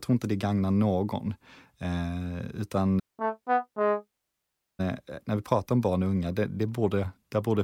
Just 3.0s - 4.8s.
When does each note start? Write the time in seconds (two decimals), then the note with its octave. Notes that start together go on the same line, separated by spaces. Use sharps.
3.20 A3
3.48 B3
3.77 G#3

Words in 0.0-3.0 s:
tror inte det gagnar någon. Eh, utan